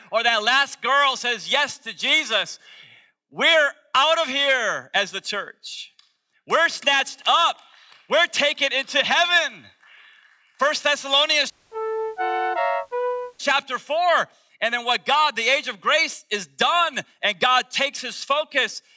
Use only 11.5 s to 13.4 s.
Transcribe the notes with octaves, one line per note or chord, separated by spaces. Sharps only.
A4
F4 A4 F#5
C#5 E5 F5 A#5
B4